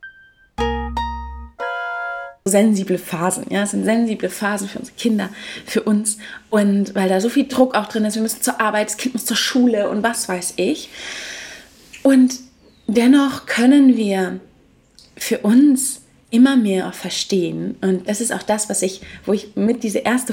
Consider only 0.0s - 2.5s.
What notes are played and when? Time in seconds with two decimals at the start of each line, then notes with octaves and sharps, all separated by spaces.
0.03 G6
0.58 C2 A#3 A#4 G#5 D#6
0.97 A#5
1.60 B4 C#5 F5 A#5 G#6